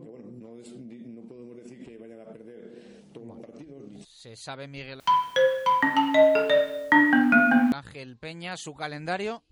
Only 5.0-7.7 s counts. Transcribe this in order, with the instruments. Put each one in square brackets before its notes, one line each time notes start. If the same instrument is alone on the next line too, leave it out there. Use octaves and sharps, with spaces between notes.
[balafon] B5
C5
B5
C#4
A5
D#5
A4
D5
D4
B3
A#3
B3